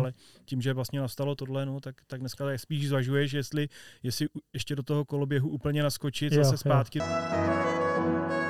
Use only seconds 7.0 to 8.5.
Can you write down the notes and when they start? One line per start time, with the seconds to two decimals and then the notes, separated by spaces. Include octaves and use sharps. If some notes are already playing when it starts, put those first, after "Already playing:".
Already playing: F#2 E3 B3 E4 E5
7.32 F#2 E3 B3 E4 D#5
7.48 C#5
7.64 B4
7.80 C#5
7.96 F#2 E3 B3 E4
8.28 C#5